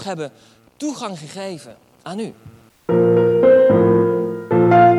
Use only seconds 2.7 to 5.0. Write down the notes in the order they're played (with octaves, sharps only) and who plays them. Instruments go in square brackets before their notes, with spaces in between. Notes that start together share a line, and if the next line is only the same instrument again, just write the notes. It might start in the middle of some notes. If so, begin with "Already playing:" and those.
[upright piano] A#2 F3 A#4
A#4
C4 C5
A2 F3 A#4
A#2 F3 A4
F4 F5